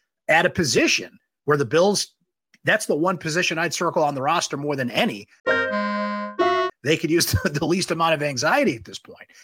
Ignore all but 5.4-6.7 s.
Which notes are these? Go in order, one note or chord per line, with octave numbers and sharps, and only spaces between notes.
A#4 C5 D#5 G6
G#3
F4 F#4 E5 F5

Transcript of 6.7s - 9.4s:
They could use the least amount of anxiety at this point.